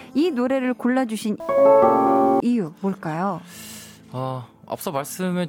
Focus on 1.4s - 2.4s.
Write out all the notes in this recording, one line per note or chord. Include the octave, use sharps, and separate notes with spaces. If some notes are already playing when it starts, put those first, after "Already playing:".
Already playing: E4
C#5
C#3
A4
A#2 G4
A#2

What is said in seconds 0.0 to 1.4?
이 노래를 골라주신